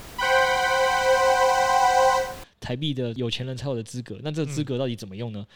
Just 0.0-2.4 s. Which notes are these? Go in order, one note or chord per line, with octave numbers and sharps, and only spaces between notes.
C5 F#5 G5 B5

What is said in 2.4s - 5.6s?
台币的有钱人才有的资格。那这个资格到底怎么用呢？